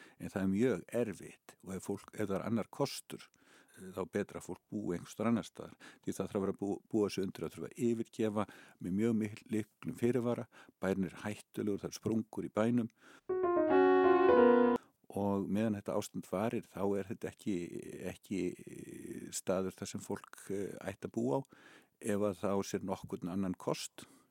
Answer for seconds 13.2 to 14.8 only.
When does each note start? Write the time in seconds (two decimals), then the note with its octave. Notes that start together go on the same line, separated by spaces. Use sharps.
13.29 F#4
13.43 F4
13.56 D#4
13.69 C#4 F#4
14.04 F4
14.29 B4
14.36 B3 A#4